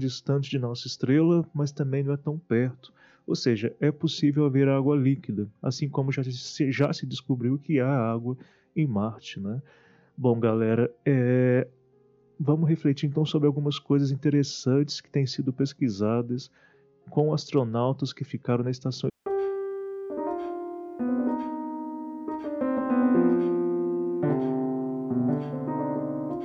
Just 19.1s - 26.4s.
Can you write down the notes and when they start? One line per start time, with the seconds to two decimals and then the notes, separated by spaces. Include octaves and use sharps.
19.26 G4
20.10 D4
20.17 D#4
20.26 F4
20.99 B3
21.08 C4
21.18 D4
21.27 D#4
22.28 D#4
22.44 D4
22.61 C4
22.77 C4
22.90 B3
23.02 C4
23.14 F3
24.23 D3
24.28 C3
25.10 B2
25.19 C3
25.28 D3
25.53 C4
25.67 D#4
25.79 D4
25.95 D#4
26.29 F4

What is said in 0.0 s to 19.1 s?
distante de nossa estrela, mas também não é tão perto. Ou seja, é possível haver água líquida, assim como já se, já se descobriu que há água em Marte. Né? Bom, galera, é, Vamos refletir então sobre algumas coisas interessantes que têm sido pesquisadas com astronautas que ficaram na estação